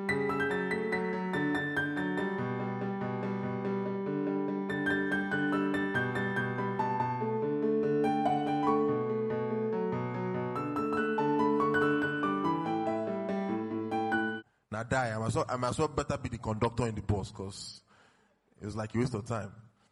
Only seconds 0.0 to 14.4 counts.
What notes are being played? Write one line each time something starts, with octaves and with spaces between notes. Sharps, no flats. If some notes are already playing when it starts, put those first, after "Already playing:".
Already playing: G3
C#3 B6
C#3 E6
G6
F#3 A6
A3 B6
F#3 B6
F#3
D3 A6
D3 A6
D3 G6
F#3 A6
G3 A6
B2
G3
G3
B2
G3
B2
G3
G3
D3
G3
G3
D3 A6
G6
G3 A6
G3 G6
D3 F#6
G3 E6
G3 A6
B2 G6
G3 A6
B2 G6
G3 B5
B2 A5
B2 A5
A3
D3
A3
D3
A3 G5
D3 F#5
D3 G5
B5
A3 C#6
B2
A3
B2
A3
F#3
B2
F#3
B2
D3 E6
A3 E6
E6
A3 F#6
D3 A5
A3 B5
D3 C#6
F#6
D3 E6
D3 F#6
G3 D6
E3 B5
A2 G5
A2 E5
G3
G3
A2
A2
A2 G5
A2 F#6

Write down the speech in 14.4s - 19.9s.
now die. I might, well, I might as well better be the conductor in the bus because it was like a waste of time.